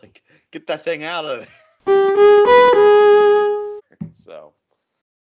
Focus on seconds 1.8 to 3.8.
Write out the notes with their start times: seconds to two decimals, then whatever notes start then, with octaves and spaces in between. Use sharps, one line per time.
1.88 G4
2.18 G#4
2.48 B4
2.77 G#4